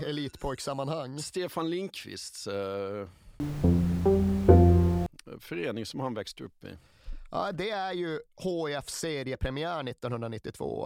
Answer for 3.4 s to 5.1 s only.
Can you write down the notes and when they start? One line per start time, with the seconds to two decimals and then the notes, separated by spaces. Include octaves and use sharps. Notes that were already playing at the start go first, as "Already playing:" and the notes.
Already playing: D3
3.64 F2
4.06 G3
4.48 F2 F3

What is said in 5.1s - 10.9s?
förening som han växte upp i. Ja, det är ju HIF seriepremiär 1992.